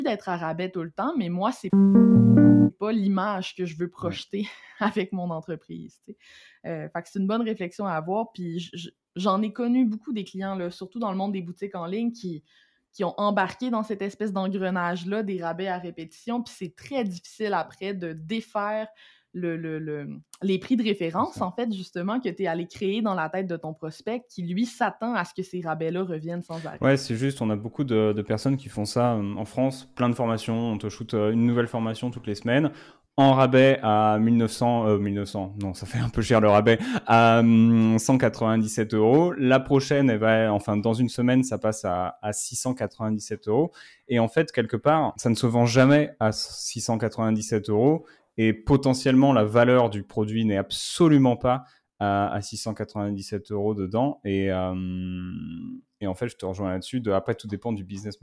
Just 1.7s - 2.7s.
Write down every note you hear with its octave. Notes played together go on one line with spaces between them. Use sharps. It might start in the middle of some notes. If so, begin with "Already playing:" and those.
G3
A#3
A#2
D4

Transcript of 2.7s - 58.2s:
pas l'image que je veux projeter avec mon entreprise. tu sais. Euh, fait que c'est une bonne réflexion à avoir. Puis j- j- j'en ai connu beaucoup des clients là, surtout dans le monde des boutiques en ligne qui qui ont embarqué dans cette espèce d'engrenage-là des rabais à répétition, puis c'est très difficile après de défaire le, le, le- les prix de référence, en fait, justement, que tu es allé créer dans la tête de ton prospect, qui, lui, s'attend à ce que ces rabais-là reviennent sans arrêt. Ouais, c'est juste, on a beaucoup de, de personnes qui font ça euh, en France, plein de formations, on te shoot euh, une nouvelle formation toutes les semaines, en rabais à 1900, euh, 1900, non, ça fait un peu cher le rabais, à hum, 197 euros. La prochaine, elle va, enfin, dans une semaine, ça passe à, à 697 euros. Et en fait, quelque part, ça ne se vend jamais à 697 euros. Et potentiellement, la valeur du produit n'est absolument pas à, à 697 euros dedans. Et, euh, et en fait, je te rejoins là-dessus. De, après, tout dépend du business